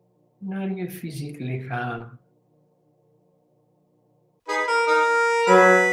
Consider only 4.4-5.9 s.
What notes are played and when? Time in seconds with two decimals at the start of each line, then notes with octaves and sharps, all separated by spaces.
4.48 D#4 G#4 B4
4.67 A#4
4.87 D#4 A#4
5.47 F#3 B4